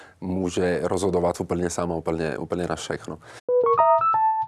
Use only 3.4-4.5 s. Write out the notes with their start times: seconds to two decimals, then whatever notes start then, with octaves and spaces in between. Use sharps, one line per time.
3.49 B4
3.64 A#4 C#6
3.78 E5 A#5 D#6
4.01 E6
4.14 A5